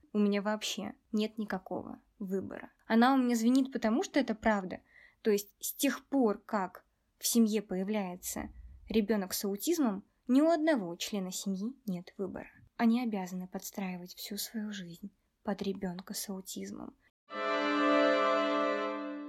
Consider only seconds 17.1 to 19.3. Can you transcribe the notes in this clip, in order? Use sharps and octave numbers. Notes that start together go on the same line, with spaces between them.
G#3 D4 C5 D5 E5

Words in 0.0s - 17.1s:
У меня вообще нет никакого выбора. Она у меня звенит потому, что это правда. То есть с тех пор, как в семье появляется ребенок с аутизмом, ни у одного члена семьи нет выбора. Они обязаны подстраивать всю свою жизнь под ребенка с аутизмом.